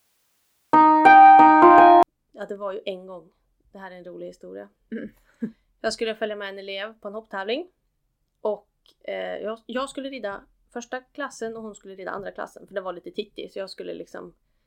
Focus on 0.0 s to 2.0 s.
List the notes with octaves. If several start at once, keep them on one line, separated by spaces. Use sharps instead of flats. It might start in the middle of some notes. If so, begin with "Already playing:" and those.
D#4
G5
D#4
F4
G#5